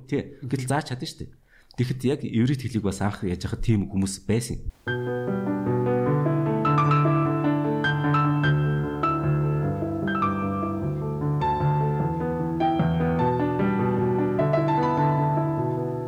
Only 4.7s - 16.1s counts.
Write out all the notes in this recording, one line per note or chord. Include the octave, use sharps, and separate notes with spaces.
B2 G6
B3
G3
D4
B2
B3
D3
E4
A3
D3 E6
D6
D3
E6
E4
D3
D4
A3
D3 G6
D3
E6
D4
D2 G6
A3
D3
E4 E6
D2
A3
G2
E4
G3
G6
E6
G2 D6
G2
E4
D2
A3
D3
D2 A5
D2
A3
E2
B3
E3
E4 G5
E2
B3
B2 A5
D4
G3
B2
B2
D4
D3 E5
E4 E5
A5
B3
B5
D3 A5
D3
E4
B2
B3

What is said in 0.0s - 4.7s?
Тий. Гэтэл зааж чадна шүү дээ. Тэгэхэд яг еврейт хэлийг бас анх яаж хахад тийм хүмүүс байсан.